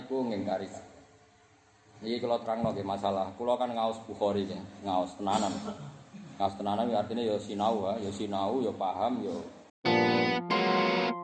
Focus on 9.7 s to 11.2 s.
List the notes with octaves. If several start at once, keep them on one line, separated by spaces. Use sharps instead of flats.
G2 A#2 F3 B3
F#3 G#3 A#3 B3 C6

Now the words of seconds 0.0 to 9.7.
iku ngingkari. Iki kalau terang nggih masalah. Kulo kan ngaos Bukhari nggih, ngaos tenanan. Ngaos tenanan ya artinya ya sinau ya, ya sinau ya paham ya